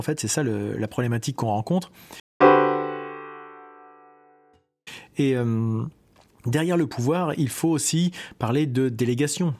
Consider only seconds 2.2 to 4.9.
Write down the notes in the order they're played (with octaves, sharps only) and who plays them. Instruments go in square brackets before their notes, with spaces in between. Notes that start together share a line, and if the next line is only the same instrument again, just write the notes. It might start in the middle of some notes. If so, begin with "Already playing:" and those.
[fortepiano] D3 F#4 G4 B4 C5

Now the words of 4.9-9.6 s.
Et euh, Derrière le pouvoir, il faut aussi parler de délégation.